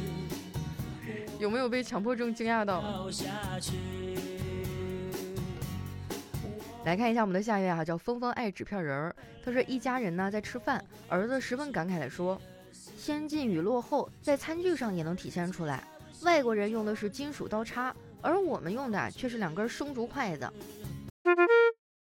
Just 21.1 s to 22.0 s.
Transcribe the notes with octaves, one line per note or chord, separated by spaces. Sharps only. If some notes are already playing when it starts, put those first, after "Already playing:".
F4
F4
A#4